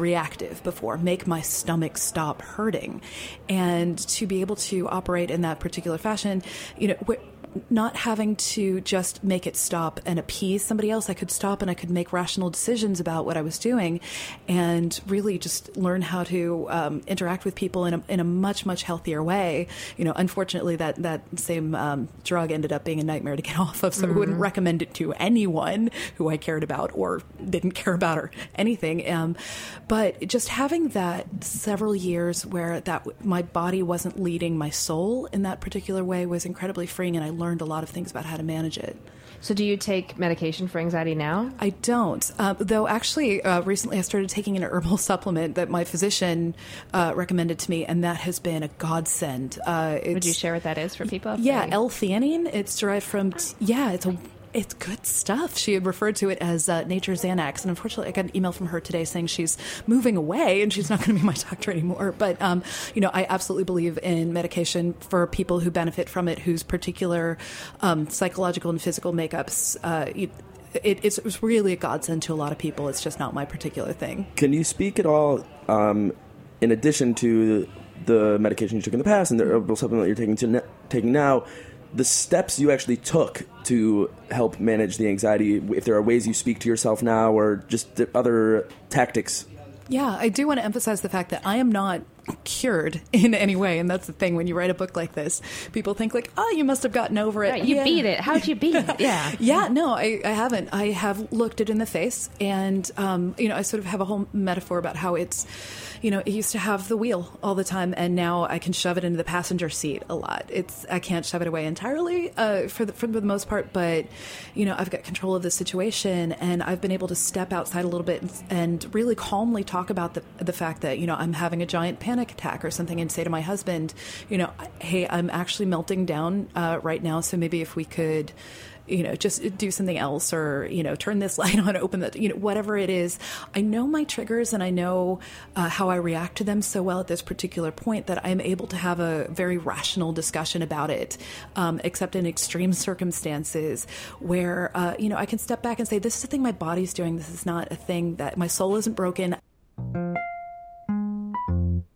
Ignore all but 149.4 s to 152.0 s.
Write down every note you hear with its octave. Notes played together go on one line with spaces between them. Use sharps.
B1
F3
F5
G#3
B5
F2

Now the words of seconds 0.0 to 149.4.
reactive before, make my stomach stop hurting. And to be able to operate in that particular fashion, you know, wh- not having to just make it stop and appease somebody else. I could stop and I could make rational decisions about what I was doing and really just learn how to um, interact with people in a, in a much, much healthier way. You know, unfortunately, that, that same um, drug ended up being a nightmare to get off of, so I wouldn't recommend it to anyone who I cared about or didn't care about or anything. Um, but just having that several years where that my body wasn't leading my soul in that particular way was incredibly freeing, and I learned a lot of things about how to manage it. so do you take medication for anxiety now I don't, uh, though. Actually, uh, recently I started taking an herbal supplement that my physician uh, recommended to me, and that has been a godsend. Uh, would you share what that is for people Yeah, L-theanine. It's derived from t- yeah. It's a it's good stuff. She had referred to it as uh, nature Xanax, and unfortunately, I got an email from her today saying she's moving away and she's not going to be my doctor anymore. But um, you know, I absolutely believe in medication for people who benefit from it, whose particular um, psychological and physical makeups. Uh, you, it, it's, it's really a godsend to a lot of people. It's just not my particular thing. Can you speak at all, um, in addition to the medication you took in the past and the herbal supplement you're taking to ne- taking now, the steps you actually took to help manage the anxiety? If there are ways you speak to yourself now, or just other tactics. Yeah, I do want to emphasize the fact that I am not cured in any way, and that's the thing. When you write a book like this, people think like, "Oh, you must have gotten over it. Right, you Yeah. beat it how'd you beat it yeah Yeah, no, I, I haven't. I have looked it in the face, and um, you know, I sort of have a whole metaphor about how it's, you know, it used to have the wheel all the time, and now I can shove it into the passenger seat a lot. It's I can't shove it away entirely uh, for the for the most part, but you know, I've got control of the situation, and I've been able to step outside a little bit and, and really calmly talk about the the fact that you know I'm having a giant panic attack or something, and say to my husband, you know, hey, I'm actually melting down uh, right now, so maybe if we could you know, just do something else or, you know, turn this light on, open that, you know, whatever it is. I know my triggers and I know uh, how I react to them so well at this particular point that I'm able to have a very rational discussion about it, um, except in extreme circumstances where, uh, you know, I can step back and say, this is a thing my body's doing. This is not a thing that my soul isn't broken.